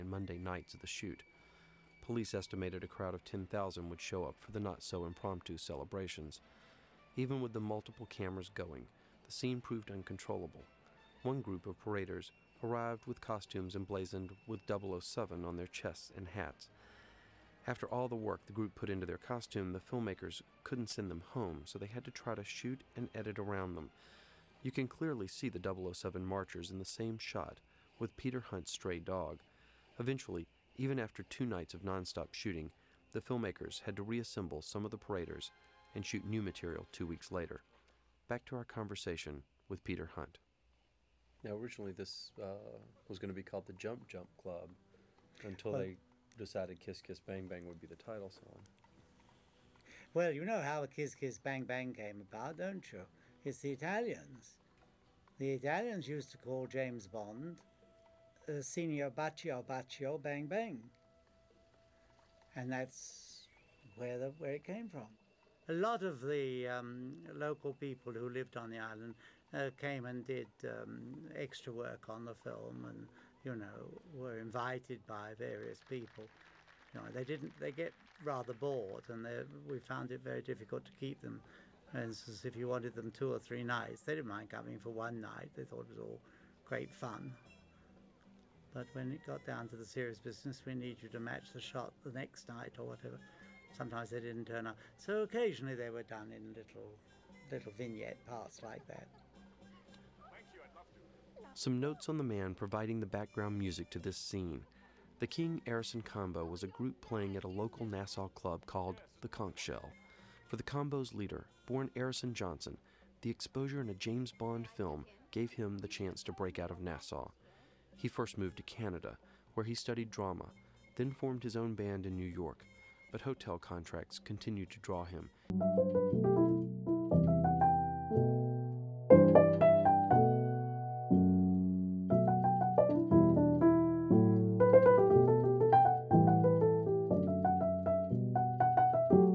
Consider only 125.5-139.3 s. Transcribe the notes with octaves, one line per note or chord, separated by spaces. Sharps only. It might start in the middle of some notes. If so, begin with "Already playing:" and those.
Already playing: G2 F#3
E5
C5
B4
B2 F#3 A3
G4
E4
E4
E4
E2 C3 E3 G3 D5
E5
F#5
G5
A3
B2
G2 E3 G3 C5
D5
E5
G5
B2 A3 F#5
F#2 F#3 A3
B2 F#3 A3 E5
F#5
G5
F#5
D5
D4
E4
E2 B2 G3 E4
D4
E4
A2 F#3 A3
B4
C5
B4
G4
B2 A3 G4
A4
G4
A4
G5
F#5
A2 E3 G3 G5
F#5
B4
A4
G4
F#2 D3 F#3 A3 D5
E5
F#5
E5
E5
B2 G3
F#5
F#5
F#5
E5
F#3 A3 G4